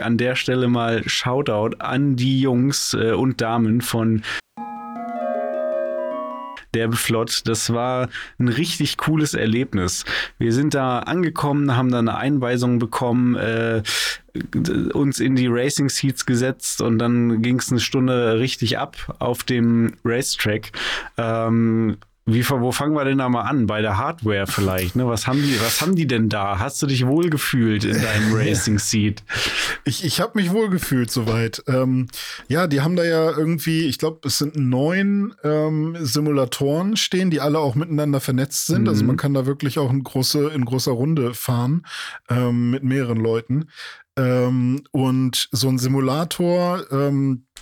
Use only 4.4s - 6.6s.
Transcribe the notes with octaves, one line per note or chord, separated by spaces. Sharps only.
A#3 G#5
A#3
B3 F5
F5
B3 D#5
C#5
G#4 C#5
F4 D#5
B3 C#5
D#5
B3
B5
C#4 C#6
C#4 B5